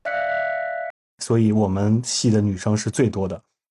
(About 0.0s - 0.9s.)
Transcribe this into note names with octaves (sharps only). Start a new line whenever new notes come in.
D5 E5 F5 F#6 B6 C#7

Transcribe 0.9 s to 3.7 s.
所以我们系的女生是最多的。